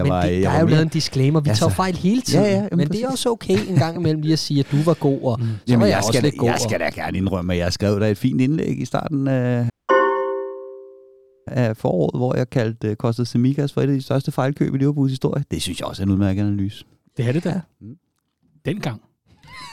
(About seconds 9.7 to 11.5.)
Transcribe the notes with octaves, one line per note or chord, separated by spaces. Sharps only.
E4 G4 C5 C6 C#6